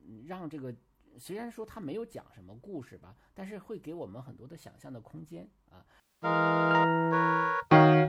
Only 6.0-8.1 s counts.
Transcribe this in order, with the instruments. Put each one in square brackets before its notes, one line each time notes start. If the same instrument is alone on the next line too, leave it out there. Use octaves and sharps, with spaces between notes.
[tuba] E3 [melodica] G#3 A#4 F5
[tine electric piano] A#5 F6
[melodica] A#4 B4 C#5
[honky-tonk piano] D#3 [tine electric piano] F#4 C#5 F5 [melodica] A#4 D#5 G5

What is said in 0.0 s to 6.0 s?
让这个虽然说它没有讲什么故事吧，但是会给我们很多的想象的空间啊。